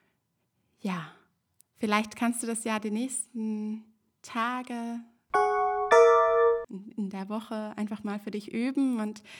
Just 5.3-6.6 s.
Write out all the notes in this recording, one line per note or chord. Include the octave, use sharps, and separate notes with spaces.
G#4 F#5 C#6
A#4 E5 D6 A6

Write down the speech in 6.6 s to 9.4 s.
in der Woche einfach mal für dich üben und